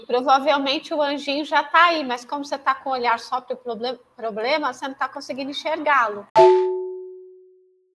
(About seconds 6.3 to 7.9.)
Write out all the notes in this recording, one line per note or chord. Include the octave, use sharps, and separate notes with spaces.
F#4 E5 A5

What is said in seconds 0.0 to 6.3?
provavelmente o anjinho já está aí, mas como você está com o olhar só para o problema, problema, você não está conseguindo enxergá-lo.